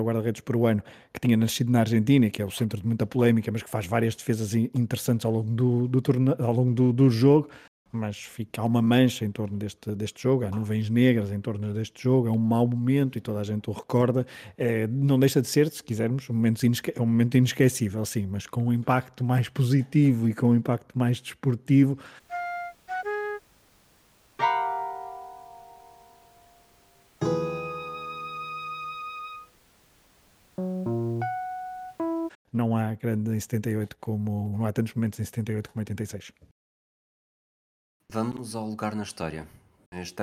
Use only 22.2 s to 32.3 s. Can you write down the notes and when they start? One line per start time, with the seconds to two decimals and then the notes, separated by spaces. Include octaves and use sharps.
22.31 F5
22.89 F#5
23.04 G#4
24.39 G4 A#4 F5 F#5 A#5 B5
27.22 D#2 E3 F3 G#4 B4 D#6
30.58 F#3
30.86 A#2
31.22 F#5
32.00 E4